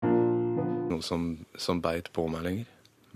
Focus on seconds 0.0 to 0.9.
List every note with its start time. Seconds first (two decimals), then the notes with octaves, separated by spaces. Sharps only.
0.02 A#2 F3 A#3 D4
0.56 D3 F3 B3